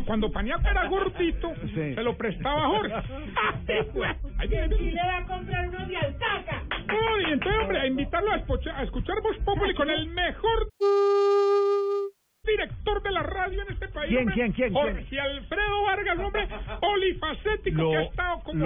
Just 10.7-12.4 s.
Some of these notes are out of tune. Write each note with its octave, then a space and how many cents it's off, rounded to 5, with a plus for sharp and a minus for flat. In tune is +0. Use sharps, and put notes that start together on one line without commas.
G4 +45